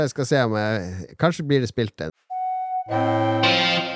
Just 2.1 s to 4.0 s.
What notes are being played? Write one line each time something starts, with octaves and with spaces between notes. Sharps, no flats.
F#5
A2 C4 D#5 G5
F3 C5